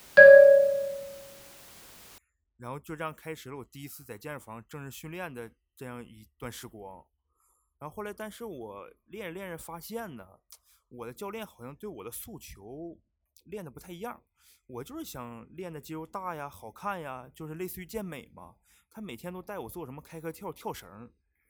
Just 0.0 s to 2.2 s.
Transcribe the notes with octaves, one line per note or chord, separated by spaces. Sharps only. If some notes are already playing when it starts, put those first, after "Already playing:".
C#5 D5 G#6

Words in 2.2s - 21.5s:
然后就这样开始了我第一次在健身房正式训练的这样一段时光。然后后来，但是我练着练着发现呢，我的教练好像对我的诉求练的不太一样。我就是想练的肌肉大呀、好看呀，就是类似于健美嘛。他每天都带我做什么开合跳、跳绳，